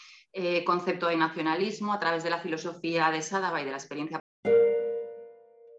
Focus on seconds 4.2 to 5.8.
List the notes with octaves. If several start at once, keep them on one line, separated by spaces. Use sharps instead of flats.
A#4 B4 D5 F5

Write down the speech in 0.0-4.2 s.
eh, concepto de nacionalismo a través de la filosofía de Sádava y de la experiencia